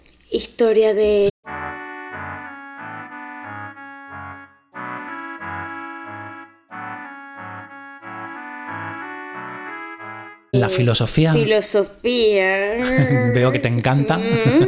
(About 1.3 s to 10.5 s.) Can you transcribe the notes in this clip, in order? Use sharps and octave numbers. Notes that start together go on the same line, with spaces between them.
E2 D3 G#3 D4 F#4
F#2 D3 G#3 B3 D4
C#4
A2 E3 A3 B3 D4
B3 D4
G#2 G#3 C#4
C#4
F#2 C#3 G#3
B2 F#3 A3 B3 D4
C#4 E4
F#2 E3 G#3 C#4 E4
G#2 G#3
A2 F#3 A3 B3 D4
C#4
G#2 F#3 A3
C#4
A2 F#3 A3 C#4 E4
B3 D4
G#2 E3 A3 C#4 E4
D4 F#4
B2 F#3 A3
E4 G#4
A2 G#3 E4 G#4